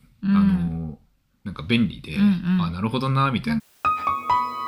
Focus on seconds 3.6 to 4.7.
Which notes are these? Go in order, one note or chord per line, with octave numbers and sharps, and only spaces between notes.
D#6
C#6
B5